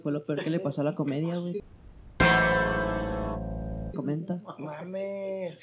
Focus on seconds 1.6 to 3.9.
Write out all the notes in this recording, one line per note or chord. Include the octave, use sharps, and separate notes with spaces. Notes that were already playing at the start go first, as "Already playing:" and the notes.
A1 G#2 E3 F#3 A3 C5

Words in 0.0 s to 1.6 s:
fue lo peor que le pasó a la comedia, güey?